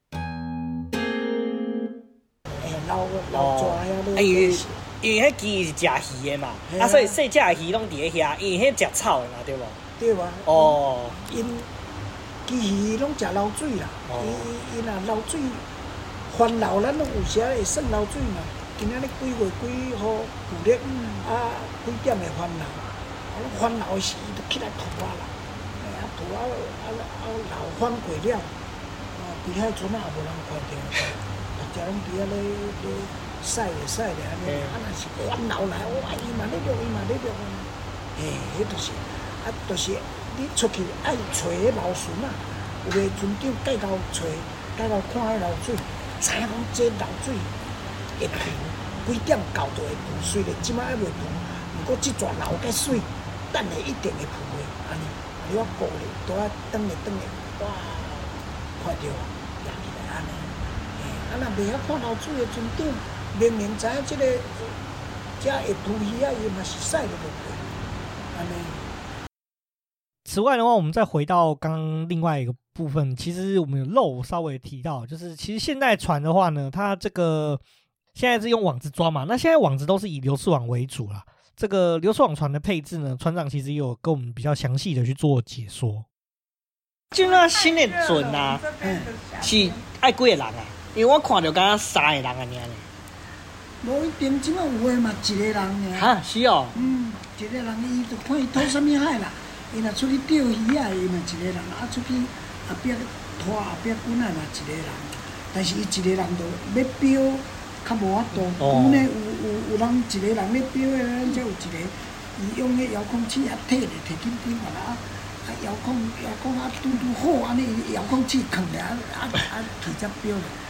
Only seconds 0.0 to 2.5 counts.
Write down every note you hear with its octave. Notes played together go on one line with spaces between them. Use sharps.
E2 G#5
A3 A#3 C4 G#4 A#4